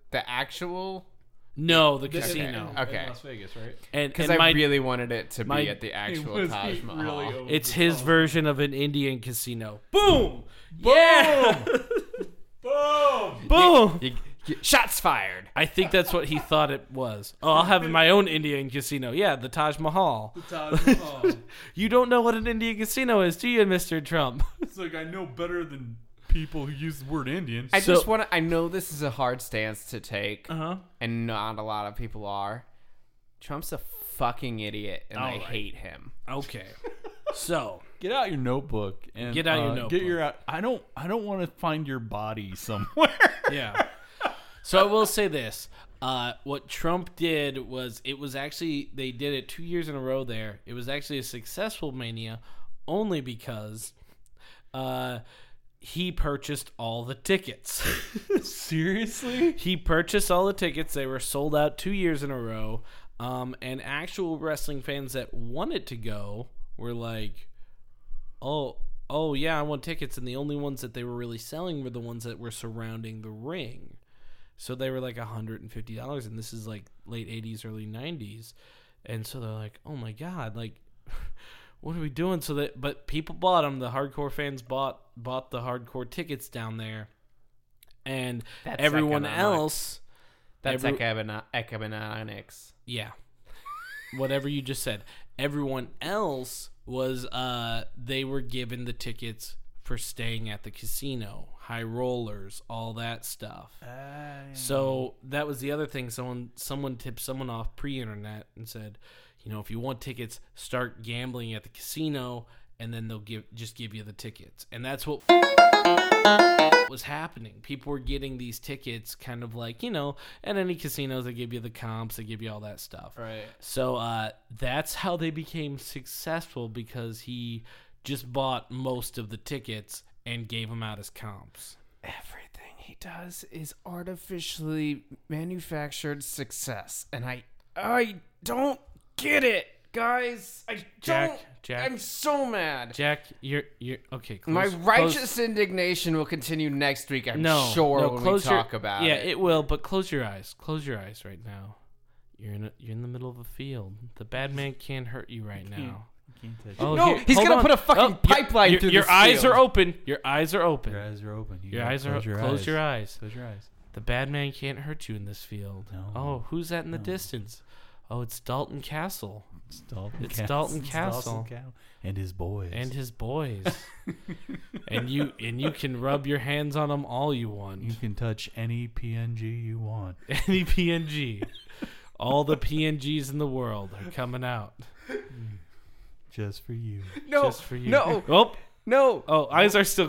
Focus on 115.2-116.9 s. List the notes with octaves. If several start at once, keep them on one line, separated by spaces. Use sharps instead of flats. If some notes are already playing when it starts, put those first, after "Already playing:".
F4
C#5
F5
G#4
F3
F#4
A4
G#3
F4
D#3
B4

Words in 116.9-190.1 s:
was happening. People were getting these tickets, kind of like you know, at any casinos they give you the comps, they give you all that stuff. Right. So uh, that's how they became successful because he just bought most of the tickets and gave them out as comps. Everything he does is artificially manufactured success, and I I don't get it, guys. I Jack, don't. Jack. I'm so mad. Jack, you're you're okay. Close, My close- righteous indignation will continue next week. I'm no, sure no, when we close your- talk about yeah, it. Yeah, it will. But close your eyes. Close your eyes right now. You're in a, you're in the middle of a field. The bad man can't hurt you right now. Oh, No, here- he's gonna on. put a fucking Oh, pipeline your, through Your this eyes field. are open. Your eyes are open. Your eyes are open. You Your eyes are close your close eyes. your eyes. Close your eyes. The bad man can't hurt you in this field. No. Oh, who's that in the distance? Oh, it's Dalton Castle It's Dalton. It's Cas- Dalton it's Castle. Castle. and his boys. and his boys. and you and you can rub your hands on them all you want. you can touch any PNG you want. Any PNG. All the PNGs in the world are coming out Just for you. no, just for you. no, Oh, no. oh, eyes are still